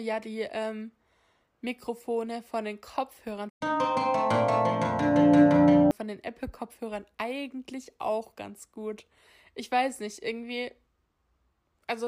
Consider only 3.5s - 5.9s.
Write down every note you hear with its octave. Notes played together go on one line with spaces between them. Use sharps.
D#4
C4
C4
A3
A#2
A3
F3
F2
D3
F3
D3
F2
G3